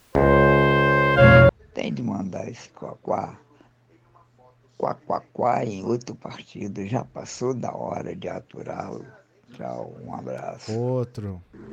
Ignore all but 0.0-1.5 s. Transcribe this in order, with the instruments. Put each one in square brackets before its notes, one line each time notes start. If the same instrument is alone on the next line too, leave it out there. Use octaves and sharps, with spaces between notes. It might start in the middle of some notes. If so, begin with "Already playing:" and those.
[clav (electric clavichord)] C#2 [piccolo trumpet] C5
[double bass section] F1 B1 [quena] C#5 [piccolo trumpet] F5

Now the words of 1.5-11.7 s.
Tem de mandar esse Quaquá. Quaquaquá em outro partido. Já passou da hora de aturá-lo. Tchau, um abraço. Outro.